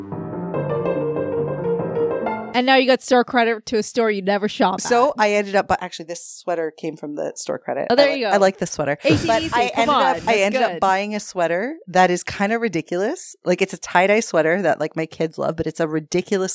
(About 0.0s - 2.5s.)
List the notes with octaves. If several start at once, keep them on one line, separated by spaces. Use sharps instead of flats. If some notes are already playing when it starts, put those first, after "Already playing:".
Already playing: G2
A1
F3
G1 C5
A#4 D5
F3
C5
D3
A#4
G2 C5
A#4
G1
C5
F3
A#4
A1 C5
A#4
D4
C5
A3
F5 A5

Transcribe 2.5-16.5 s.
And now you got store credit to a store you never shop so at. I ended up, but actually, this sweater came from the store credit. Oh, there I you go. I like this sweater, AC/DC, but I come ended on, up, I that's ended good. up buying a sweater that is kind of ridiculous. Like it's a tie dye sweater that like my kids love, but it's a ridiculous